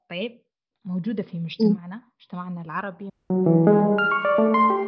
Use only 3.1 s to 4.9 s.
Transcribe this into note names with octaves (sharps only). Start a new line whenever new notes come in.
F#3
E3
G#3
G3
F6
C#6
D5
A3
C6
G4